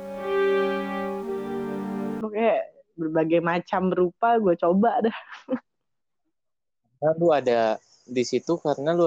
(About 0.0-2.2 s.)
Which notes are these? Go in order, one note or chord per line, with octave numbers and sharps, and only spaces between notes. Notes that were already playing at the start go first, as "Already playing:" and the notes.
Already playing: G3 C#4
G4
D3 G3 A#3 G4